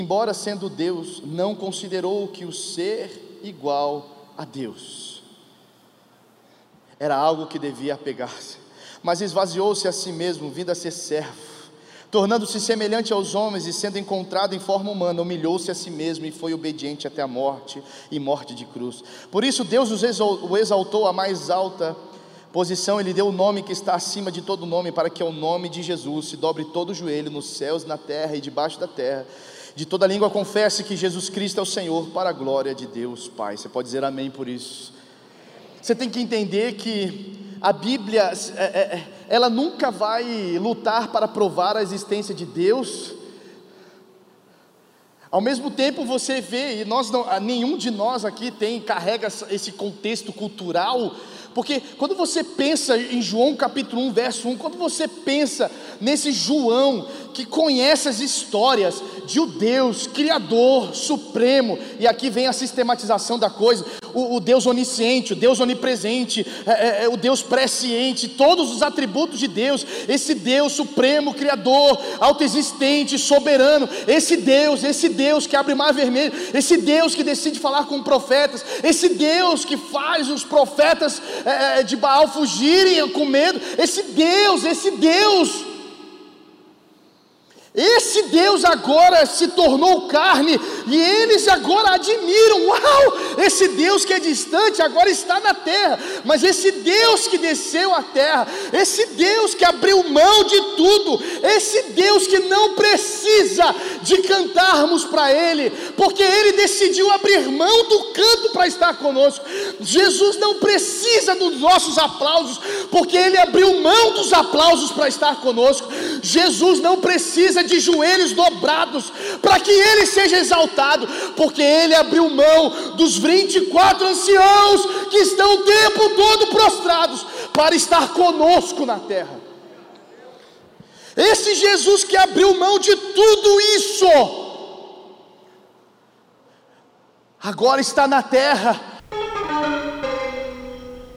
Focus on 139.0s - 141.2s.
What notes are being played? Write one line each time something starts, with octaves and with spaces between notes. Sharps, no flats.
G#4
A4
G4
D#4
D4
C#4
B3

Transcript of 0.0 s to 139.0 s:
embora sendo Deus, não considerou que o ser igual a Deus era algo que devia apegar-se, mas esvaziou-se a si mesmo, vindo a ser servo tornando-se semelhante aos homens e sendo encontrado em forma humana, humilhou-se a si mesmo e foi obediente até a morte e morte de cruz. Por isso Deus o exaltou à mais alta posição, ele deu o nome que está acima de todo nome, para que ao nome de Jesus se dobre todo o joelho nos céus, na terra e debaixo da terra. De toda língua confesse que Jesus Cristo é o Senhor, para a glória de Deus Pai. Você pode dizer amém por isso. Você tem que entender que a Bíblia, é, é, é, ela nunca vai lutar para provar a existência de Deus. Ao mesmo tempo você vê, e nós não, nenhum de nós aqui tem, carrega esse contexto cultural, porque quando você pensa em João capítulo 1, verso 1, quando você pensa nesse João que conhece as histórias de o Deus Criador, Supremo, e aqui vem a sistematização da coisa, o, o Deus onisciente, o Deus onipresente, é, é, é, o Deus presciente, todos os atributos de Deus, esse Deus Supremo, Criador, autoexistente, soberano, esse Deus, esse Deus que abre mar vermelho, esse Deus que decide falar com profetas, esse Deus que faz os profetas é, é de Baal fugirem com medo, esse Deus, esse Deus esse Deus agora se tornou carne e eles agora admiram: uau, esse Deus que é distante agora está na terra, mas esse Deus que desceu à terra, esse Deus que abriu mão de tudo, esse Deus que não precisa de cantarmos para Ele, porque Ele decidiu abrir mão do canto para estar conosco. Jesus não precisa dos nossos aplausos, porque Ele abriu mão dos aplausos para estar conosco. Jesus não precisa de joelhos dobrados, para que ele seja exaltado, porque ele abriu mão dos 24 anciãos que estão o tempo todo prostrados, para estar conosco na terra. Esse Jesus que abriu mão de tudo isso, agora está na terra,